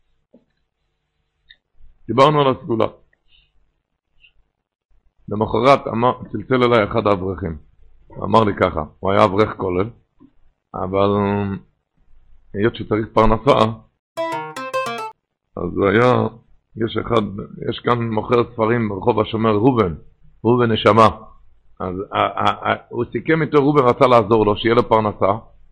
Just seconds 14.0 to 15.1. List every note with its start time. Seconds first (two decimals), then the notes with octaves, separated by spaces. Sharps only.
14.17 E4
14.32 D#3
14.57 C4
14.74 C5
14.86 A#3
14.98 A4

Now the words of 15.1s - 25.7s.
אז היה, יש אחד, יש כאן מוכר ספרים ברחוב השומר ראובן, ראובן נשמה. אז הוא סיכם איתו, ראובן רצה לעזור לו, שיהיה לו פרנסה,